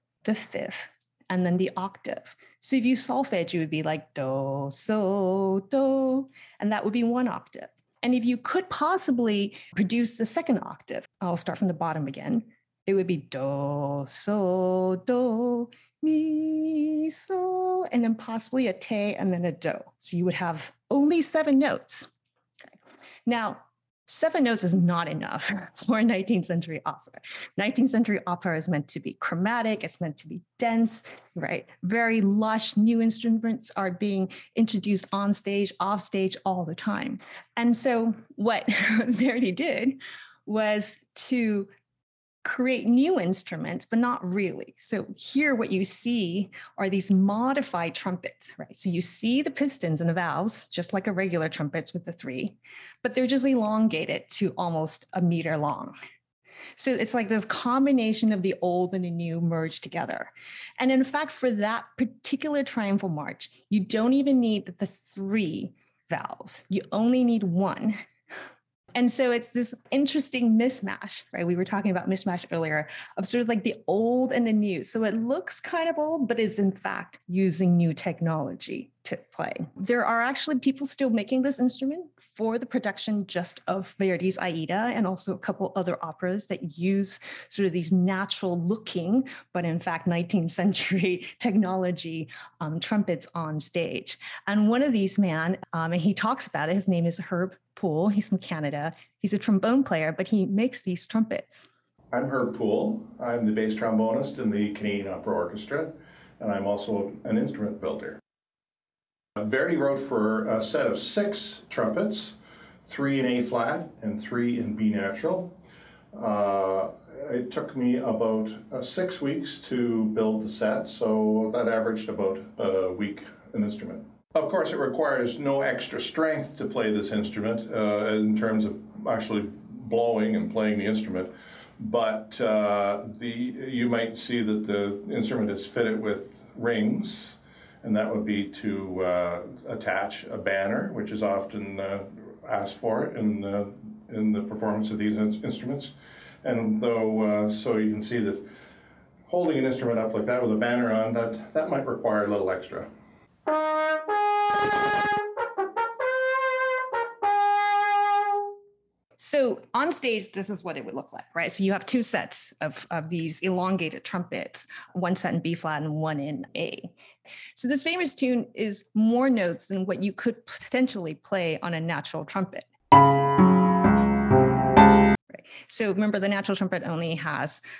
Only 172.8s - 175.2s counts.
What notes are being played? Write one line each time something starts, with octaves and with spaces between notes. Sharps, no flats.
C#3 B5
F#3
C#2
C3
C#2 A5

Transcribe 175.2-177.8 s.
Right. So remember, the natural trumpet only has